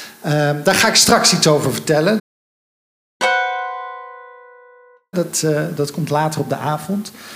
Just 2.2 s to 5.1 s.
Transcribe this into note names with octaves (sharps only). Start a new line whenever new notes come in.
B4 C5 F#5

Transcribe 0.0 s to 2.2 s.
Uh, daar ga ik straks iets over vertellen.